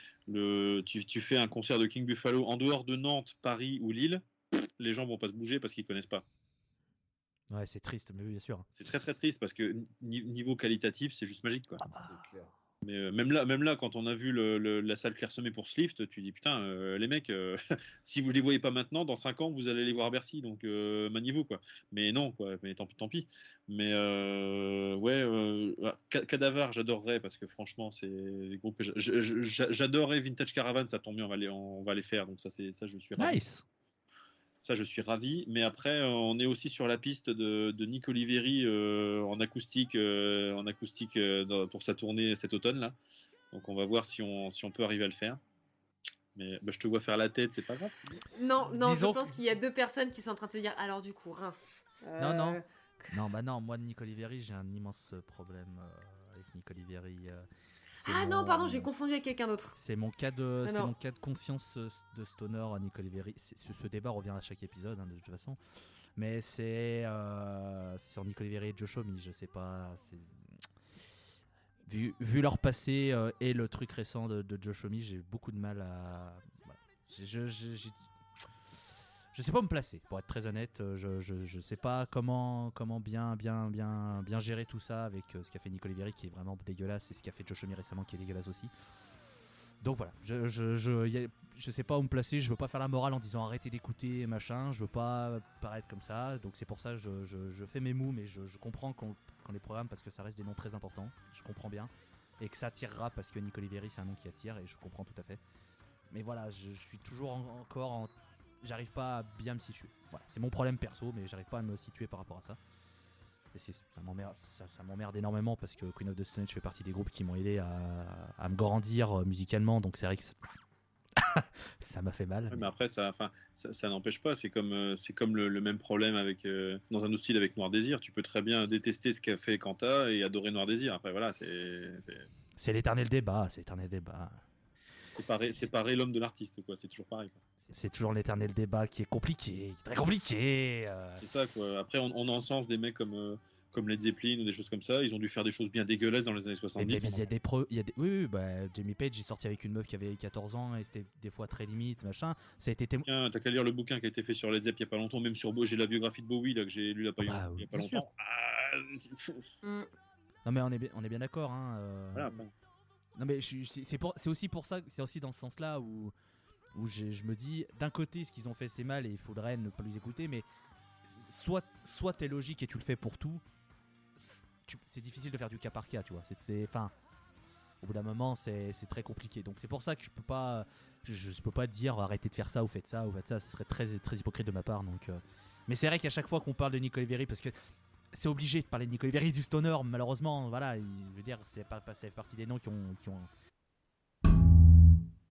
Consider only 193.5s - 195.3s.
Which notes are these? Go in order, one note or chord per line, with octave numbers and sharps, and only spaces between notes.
G#1 E2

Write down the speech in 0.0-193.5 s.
le, tu, tu fais un concert de King Buffalo en dehors de Nantes, Paris ou Lille, les gens vont pas se bouger parce qu'ils connaissent pas. Ouais, c'est triste, mais bien sûr. C'est très très triste parce que ni- niveau qualitatif, c'est juste magique quoi. C'est clair. Mais euh, même là, même là, quand on a vu le, la salle clairsemée pour Slift, tu dis putain, euh, les mecs, euh, si vous les voyez pas maintenant, dans 5 ans, vous allez les voir à Bercy, donc maniez-vous quoi. Mais non quoi, mais tant pis, tant pis. Mais ouais, ah, Ca- Cadaver, j'adorerais parce que franchement, c'est des groupes que j'a- j'a- j'a- j'adorerais Vintage Caravan, ça tombe bien, on va les, on va les faire, donc ça c'est ça, je suis ravi. Nice. Ça, je suis ravi. Mais après, euh, on est aussi sur la piste de, de Nick Oliveri euh, en acoustique, euh, en acoustique euh, pour sa tournée cet automne là. Donc, on va voir si on, si on peut arriver à le faire. Mais bah, je te vois faire la tête, c'est pas grave. Non, non, Disons je pense qu'il y a deux personnes qui sont en train de se dire alors du coup, Reims. Non, Euh, non. Non, bah non, moi de Nick Oliveri, j'ai un immense problème euh, avec Nick Oliveri. Ah mon- non, pardon, j'ai confondu avec quelqu'un d'autre. C'est mon cas de, Ah mon cas de conscience euh, de stoner Oliveri. C'est- Ce, débat revient à chaque épisode hein, de toute façon, mais c'est euh, sur Nick Oliveri et Joe Shomi, je sais pas. Vu, vu leur passé euh, et le truc récent de, de Joe Shomi, j'ai beaucoup de mal à. voilà. J'ai- je- je- je sais pas me placer, pour être très honnête. Euh, je, je, je sais pas comment, comment bien, bien, bien, bien gérer tout ça avec euh, ce qu'a fait Nicole Olivieri qui est vraiment dégueulasse et ce qu'a fait Josh Homme récemment qui est dégueulasse aussi. Donc voilà, je, je, je, je, sais pas où me placer, je veux pas faire la morale en disant arrêtez d'écouter machin, je veux pas paraître comme ça, donc c'est pour ça que je, je, fais mes mots, mais je, comprends quand les programmes parce que ça reste des noms très importants, je comprends bien, et que ça attirera parce que Nicole Olivieri c'est un nom qui attire et je comprends tout à fait. Mais voilà, je, suis toujours encore en j'arrive pas à bien me situer. Voilà, c'est mon problème perso, mais j'arrive pas à me situer par rapport à ça. Et ça m'emmerde, ça, énormément parce que Queen of the Stone Age fait partie des groupes qui m'ont aidé à, me grandir euh, musicalement, donc c'est vrai que ça m'a fait mal. mais... après, ça, ça, ça n'empêche pas. C'est comme, euh, c'est comme le, même problème avec, euh, dans un autre style avec Noir Désir. Tu peux très bien détester ce qu'a fait Quanta et adorer Noir Désir. Après, voilà, c'est. C'est l'éternel débat. C'est l'éternel débat. C'est pareil, l'homme de l'artiste, quoi. C'est toujours pareil. C'est toujours l'éternel débat qui est compliqué, très compliqué. Euh. C'est ça, quoi. Après, on, on encense des mecs comme, euh, comme Led Zeppelin ou des choses comme ça. Ils ont dû faire des choses bien dégueulasses dans les années 70. il y a des pro... il y a des... Oui, oui bah, Jamie Page est sorti avec une meuf qui avait 14 ans et c'était des fois très limite, machin. Ça a été T'as qu'à lire le bouquin qui a été fait sur Led Zeppelin il y a pas longtemps, même sur Beau, j'ai la biographie de Bowie là, que j'ai lu là, pas, bah, il y a pas longtemps. Ah... Non mais on est, on est bien d'accord. Hein, euh. voilà, non mais c'est aussi pour ça, c'est aussi dans ce sens-là où, je me dis, d'un côté, ce qu'ils ont fait c'est mal et il faudrait ne pas les écouter, mais soit, soit t'es logique et tu le fais pour tout, c'est difficile de faire du cas par cas, tu vois. Enfin, au bout d'un moment, c'est très compliqué. Donc c'est pour ça que je peux pas, je, peux pas dire arrêtez de faire ça ou faites ça ou faites ça. Ce serait très, hypocrite de ma part. Donc, euh. mais c'est vrai qu'à chaque fois qu'on parle de Nicole Very, parce que c'est obligé de parler de Nicole Berry du Stoner, malheureusement. Voilà, il, je veux dire, c'est pas, partie des noms qui ont, qui, ont,